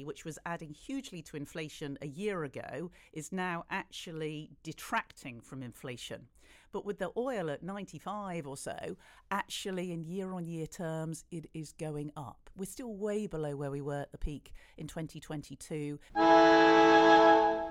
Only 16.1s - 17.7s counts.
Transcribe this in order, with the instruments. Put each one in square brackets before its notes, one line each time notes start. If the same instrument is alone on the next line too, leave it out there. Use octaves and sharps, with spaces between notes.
[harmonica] A3 E4 G#5